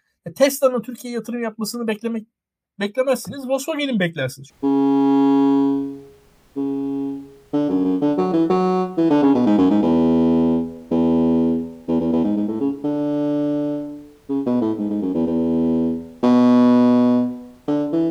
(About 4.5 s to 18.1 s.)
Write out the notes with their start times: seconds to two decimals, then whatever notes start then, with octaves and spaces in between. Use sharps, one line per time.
4.63 C#3
6.57 C#3
7.53 D3
7.70 F#2
7.85 F#2
8.02 D3
8.18 F#3
8.33 E3
8.50 F#3
8.98 E3
9.10 D3
9.23 C#3
9.35 B2
9.46 G#2
9.58 F#2
9.71 G#2
9.83 E2
10.91 E2
11.88 E2
12.00 E2
12.13 E2
12.24 G#2
12.37 G#2
12.48 A2
12.61 C#3
12.84 D3
14.29 C#3
14.46 B2
14.61 A2
14.78 G#2
14.90 G#2
15.02 F#2
15.14 E2
15.27 E2
16.23 B2
17.68 D3
17.93 E3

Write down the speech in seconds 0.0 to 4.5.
E, Tesla'nın Türkiye'ye yatırım yapmasını beklemek beklemezsiniz. Volkswagen'in beklersiniz.